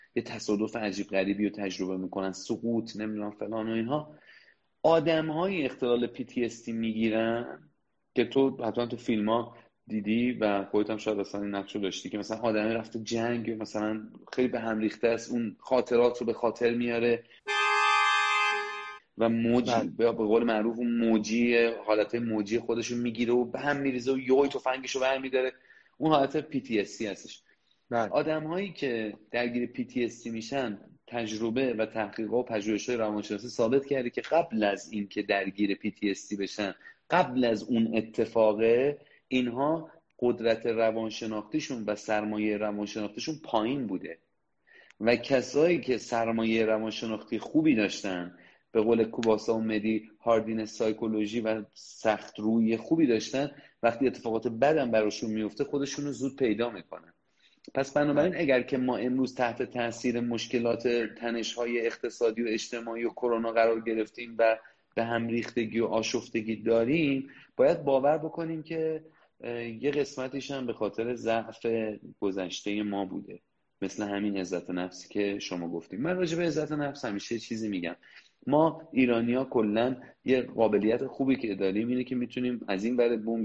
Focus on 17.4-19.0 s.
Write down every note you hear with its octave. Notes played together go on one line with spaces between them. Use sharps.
G#4 A5 C6 D6 D#6 G6